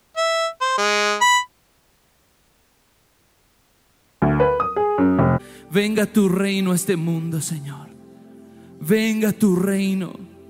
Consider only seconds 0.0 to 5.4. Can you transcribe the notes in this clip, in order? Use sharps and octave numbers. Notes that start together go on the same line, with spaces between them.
E5
C5
G#3
B5
D2
B4
D#6
G#4
F#2
F1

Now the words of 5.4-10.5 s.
Venga tu reino a este mundo, Señor. Venga tu reino